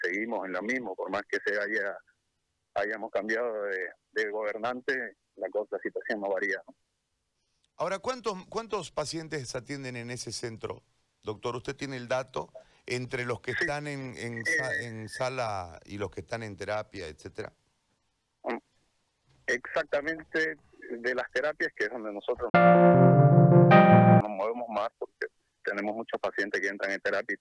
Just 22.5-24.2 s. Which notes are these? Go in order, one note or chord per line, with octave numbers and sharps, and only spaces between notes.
F3 D5 F5
F3
C3
D3
F3
F3
G3 D#5 G5
A#2